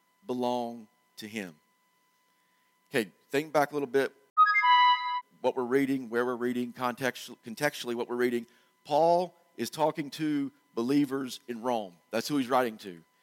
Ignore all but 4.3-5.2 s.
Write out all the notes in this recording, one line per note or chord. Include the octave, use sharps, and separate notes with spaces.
D#6
G#6
C7
B5